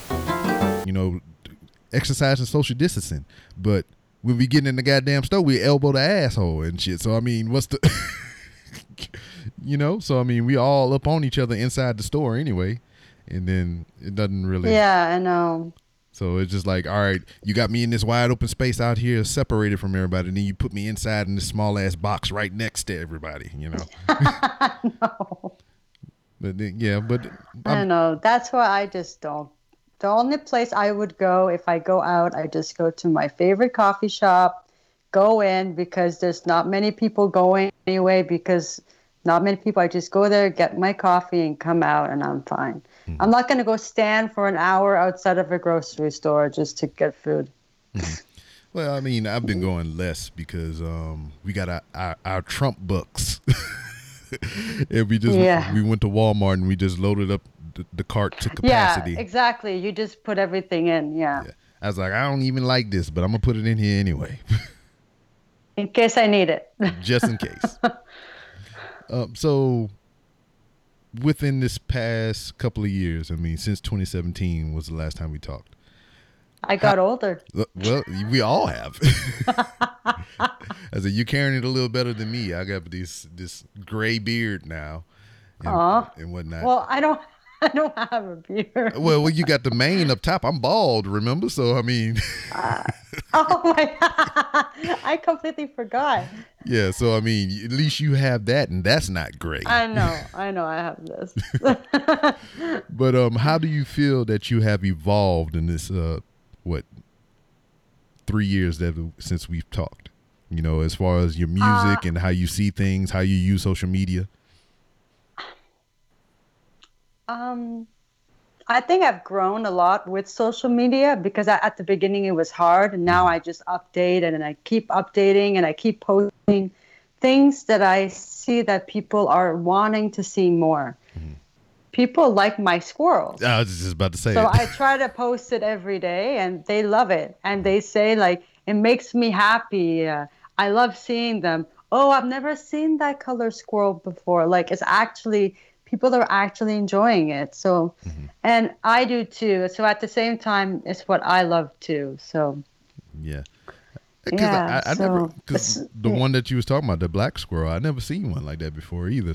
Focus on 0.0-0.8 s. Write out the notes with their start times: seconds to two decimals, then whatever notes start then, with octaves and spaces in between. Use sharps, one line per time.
0.10 E2 C3 F#4
0.27 F3 E4 F4
0.44 F#3 A#3 D#4 G4
0.61 F#2 G3 A4 D5 A5